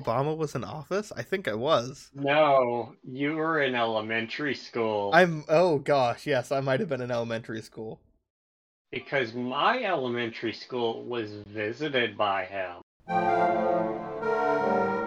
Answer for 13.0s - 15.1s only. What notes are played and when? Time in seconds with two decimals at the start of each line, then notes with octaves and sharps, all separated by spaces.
13.08 A2 F3 A3 G5
13.27 F5
13.46 A2 F3 A3
13.84 D3 A3
14.21 D3 A3 A#4
14.59 A2 G3